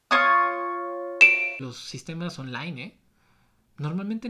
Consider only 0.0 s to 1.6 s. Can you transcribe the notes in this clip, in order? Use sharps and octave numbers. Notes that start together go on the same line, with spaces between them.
F4 C#5 D#6
D7 E7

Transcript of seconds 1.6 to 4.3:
los sistemas online, ¿eh? Normalmente